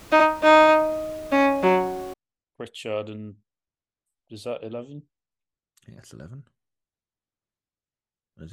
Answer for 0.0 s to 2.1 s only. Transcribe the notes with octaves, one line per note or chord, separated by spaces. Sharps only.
D#4
D#4
C#4
F#3